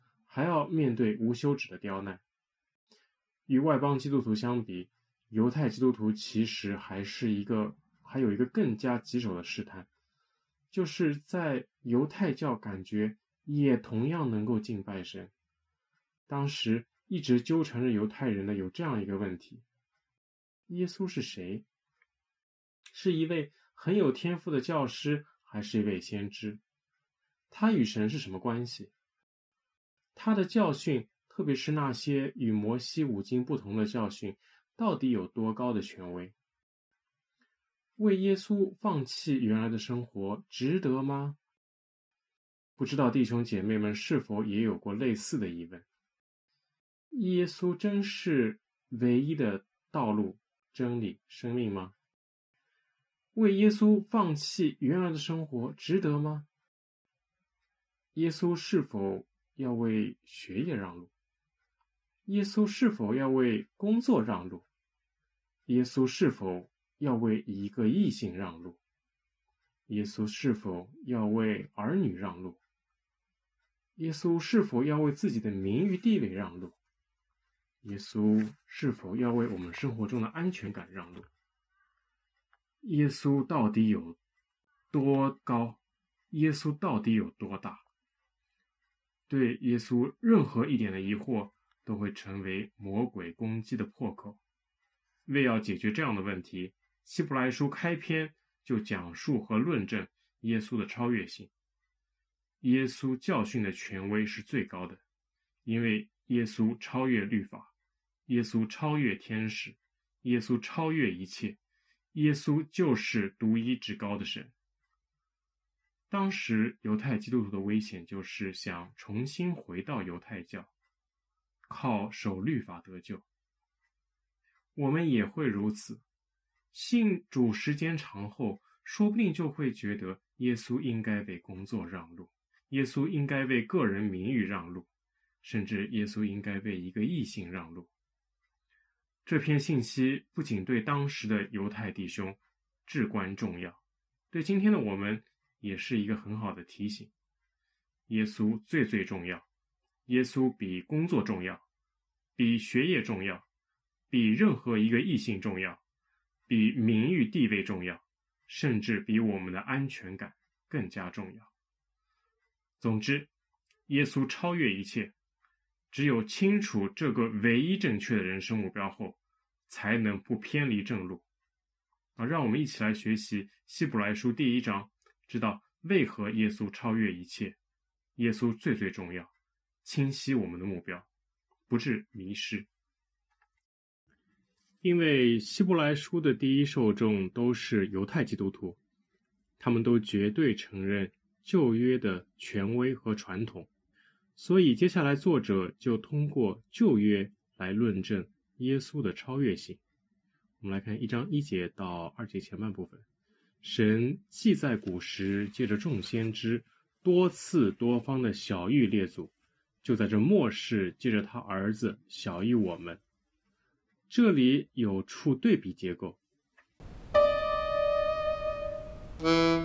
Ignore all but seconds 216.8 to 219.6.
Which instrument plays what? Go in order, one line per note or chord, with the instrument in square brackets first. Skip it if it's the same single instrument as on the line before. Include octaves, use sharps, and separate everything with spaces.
[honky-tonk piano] D5 [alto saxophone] D#5
[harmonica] E3